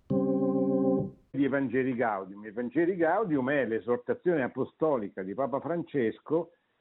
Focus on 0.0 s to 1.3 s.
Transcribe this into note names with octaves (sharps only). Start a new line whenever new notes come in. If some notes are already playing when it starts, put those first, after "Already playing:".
C#3 G3 C4